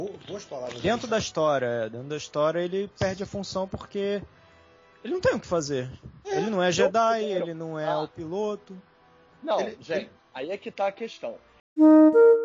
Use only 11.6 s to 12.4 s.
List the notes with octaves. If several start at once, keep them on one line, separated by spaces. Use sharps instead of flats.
D#4
A#4